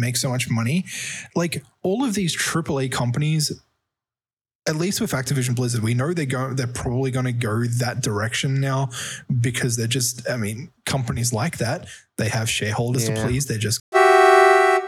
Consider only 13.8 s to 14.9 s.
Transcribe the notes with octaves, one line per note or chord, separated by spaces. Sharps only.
F#4 G4 E5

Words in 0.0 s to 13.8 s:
make so much money like all of these AAA companies at least with Activision Blizzard we know they go they're probably going to go that direction now because they're just I mean companies like that they have shareholders to please they're just